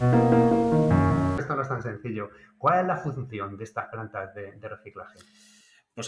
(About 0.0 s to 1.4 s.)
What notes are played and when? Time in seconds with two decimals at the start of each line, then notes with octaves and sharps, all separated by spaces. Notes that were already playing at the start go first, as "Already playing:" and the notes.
Already playing: B2
0.13 A#3
0.32 A#3
0.51 A#3
0.72 D#3
0.90 F#2
1.10 F#2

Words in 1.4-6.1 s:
esto no es tan sencillo. ¿Cuál es la función de estas plantas de reciclaje? Pues